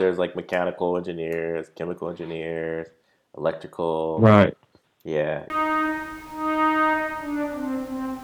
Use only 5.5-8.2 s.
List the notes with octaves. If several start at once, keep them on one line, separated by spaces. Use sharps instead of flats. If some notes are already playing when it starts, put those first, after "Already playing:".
Already playing: D#4
D#4
D4
C4
C4